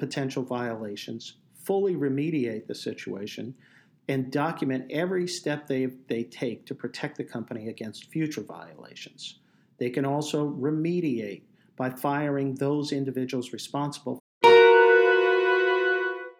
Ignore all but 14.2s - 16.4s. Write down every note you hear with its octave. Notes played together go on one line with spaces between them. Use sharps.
F4 F#4 A#4 B4